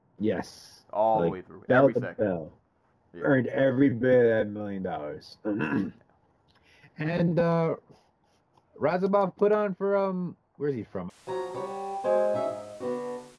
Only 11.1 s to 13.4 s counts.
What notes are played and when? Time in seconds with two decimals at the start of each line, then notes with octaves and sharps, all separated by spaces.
11.27 F3 F#3 F#5 A#5
11.54 G3 C#5 F#5
12.04 F#3 G#3 C5 G#5
12.33 C#4 D#4 E5
12.47 G#2
12.80 D3 B3 D4 F#4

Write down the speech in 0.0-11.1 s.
Yes. all the way through, every second. bell. Yeah. Earned every bit of that million dollars. and uh, Razabov put on for um, where's he from?